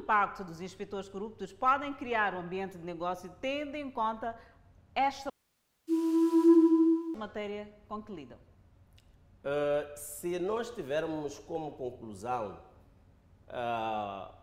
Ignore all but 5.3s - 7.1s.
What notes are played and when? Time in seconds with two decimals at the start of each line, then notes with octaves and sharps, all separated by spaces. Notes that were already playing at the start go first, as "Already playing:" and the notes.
5.89 E4